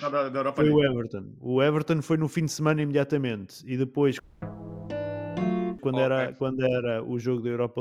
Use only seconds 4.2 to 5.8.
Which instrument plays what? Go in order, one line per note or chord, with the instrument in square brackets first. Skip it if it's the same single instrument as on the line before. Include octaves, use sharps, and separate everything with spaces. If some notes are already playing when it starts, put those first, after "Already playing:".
[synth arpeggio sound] G#2 E3
[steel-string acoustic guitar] D4
[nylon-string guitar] F#3 A3 [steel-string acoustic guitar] F4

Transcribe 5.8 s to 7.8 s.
quando, era, quando era o jogo da Europa